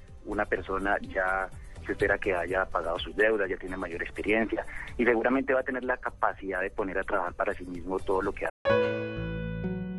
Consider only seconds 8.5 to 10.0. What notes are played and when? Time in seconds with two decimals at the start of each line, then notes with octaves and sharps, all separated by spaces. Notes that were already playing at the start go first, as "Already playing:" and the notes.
8.65 C#5
8.69 A2 B4
9.17 A1
9.64 F#3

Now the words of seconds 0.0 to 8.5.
una persona ya se espera que haya pagado sus deudas, ya tiene mayor experiencia y seguramente va a tener la capacidad de poner a trabajar para sí mismo todo lo que ha